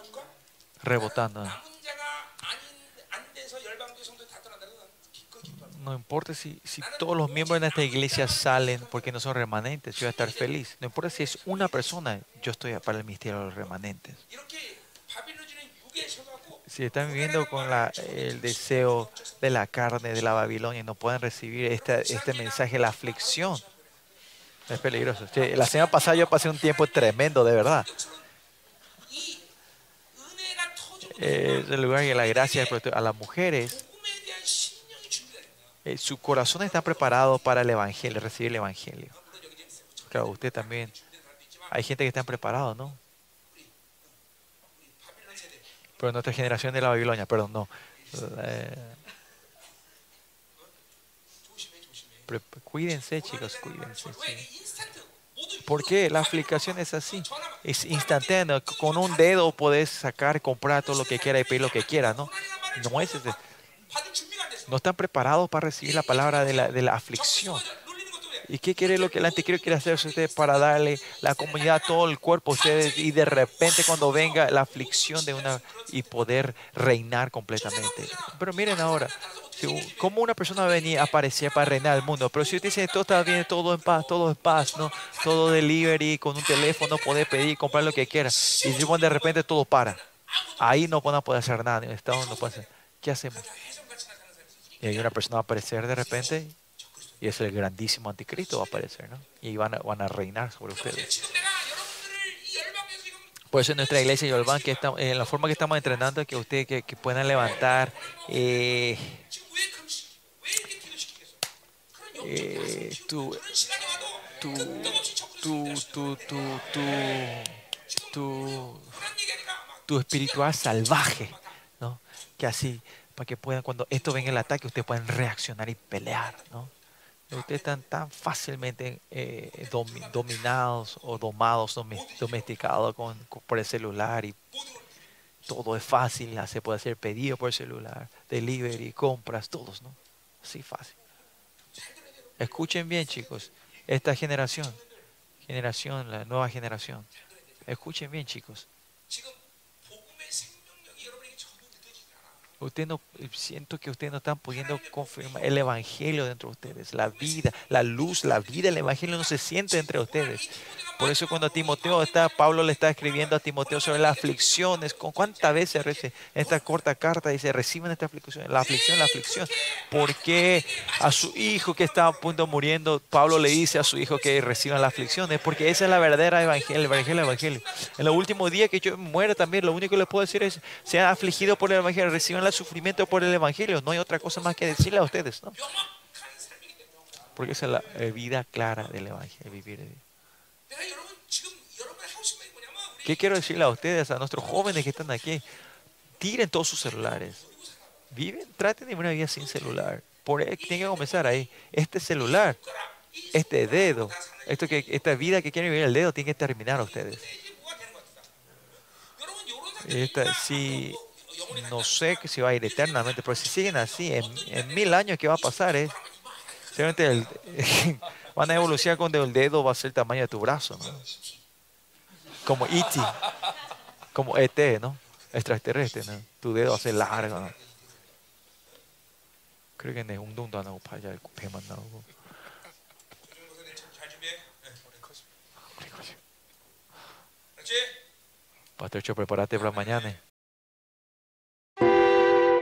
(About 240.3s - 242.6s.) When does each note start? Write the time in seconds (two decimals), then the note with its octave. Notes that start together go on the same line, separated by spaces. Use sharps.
241.81 F4 G4 B4